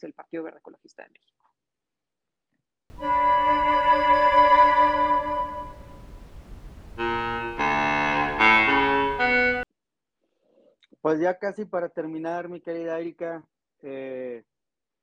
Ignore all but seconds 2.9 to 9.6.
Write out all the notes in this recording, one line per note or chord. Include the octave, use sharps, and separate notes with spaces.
D4 C#5 B5
A#2
D2
A2
C#3
B3